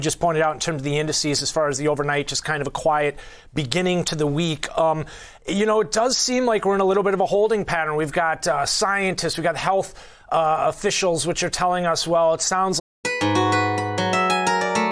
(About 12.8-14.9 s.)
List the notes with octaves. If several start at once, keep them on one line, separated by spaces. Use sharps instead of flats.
B4
G#2
F#4
B4
B5
F#3
E5
G#5
A#4
D5
A3